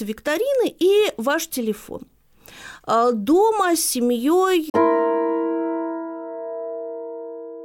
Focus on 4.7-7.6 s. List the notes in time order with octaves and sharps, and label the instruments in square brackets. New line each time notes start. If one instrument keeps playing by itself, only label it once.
[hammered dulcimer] E4 A#4 C6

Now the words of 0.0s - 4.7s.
викторины и ваш телефон. Э, дома с семьей